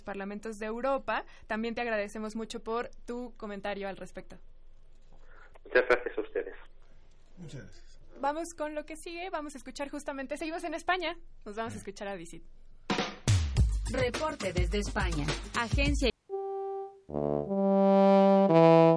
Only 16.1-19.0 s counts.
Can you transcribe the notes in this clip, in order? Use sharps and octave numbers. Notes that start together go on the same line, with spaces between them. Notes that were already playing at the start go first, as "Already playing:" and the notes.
G4
D2
G3
E3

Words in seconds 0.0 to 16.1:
Parlamentos de Europa. También te agradecemos mucho por tu comentario al respecto. Muchas gracias a ustedes. Muchas gracias. Vamos con lo que sigue. Vamos a escuchar justamente. Seguimos en España. Nos vamos a escuchar a Visit. Reporte desde España. Agencia